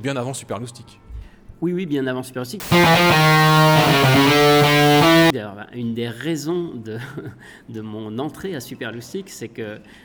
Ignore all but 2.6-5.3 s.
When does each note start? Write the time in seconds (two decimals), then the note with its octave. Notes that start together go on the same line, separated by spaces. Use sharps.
2.72 F3
2.84 E3
2.95 F3
3.11 D#3
3.76 D3
3.88 C#3
4.03 C3
4.15 C#3
4.26 D3
4.63 D3
5.02 E3